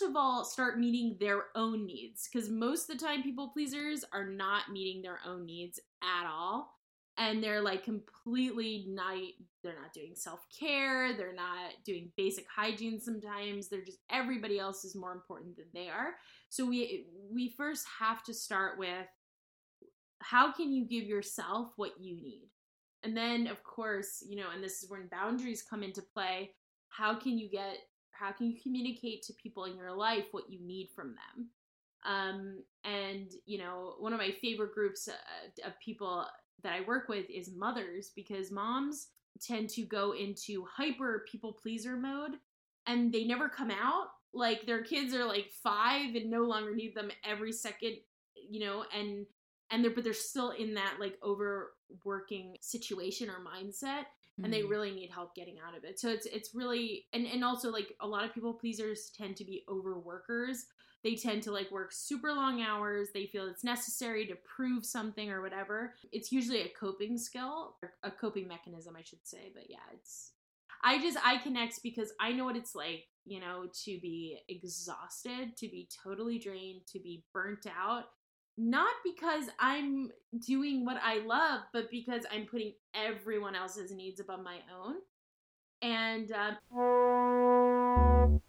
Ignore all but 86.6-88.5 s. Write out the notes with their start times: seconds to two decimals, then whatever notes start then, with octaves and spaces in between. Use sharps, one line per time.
86.73 B3
87.96 D2